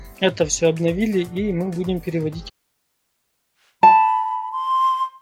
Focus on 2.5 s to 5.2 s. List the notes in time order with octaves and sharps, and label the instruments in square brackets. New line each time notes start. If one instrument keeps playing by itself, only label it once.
[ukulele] A5 [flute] B5
[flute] C6